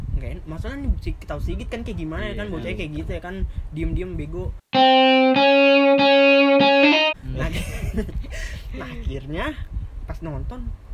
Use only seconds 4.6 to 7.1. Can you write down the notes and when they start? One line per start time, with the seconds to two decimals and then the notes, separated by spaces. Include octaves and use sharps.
4.75 C4
5.36 C#4
5.99 C#4
6.61 C#4
6.83 D4
6.92 D#4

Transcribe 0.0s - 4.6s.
nggak enak masalah nih si tahu Sigit kan kayak gimana ya Iya, kan bocahnya iya. kayak gitu ya kan. Diem diem bego.